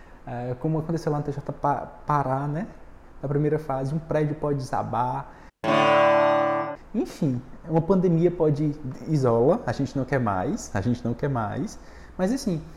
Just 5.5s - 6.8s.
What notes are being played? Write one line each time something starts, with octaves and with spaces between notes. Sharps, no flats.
A2 D3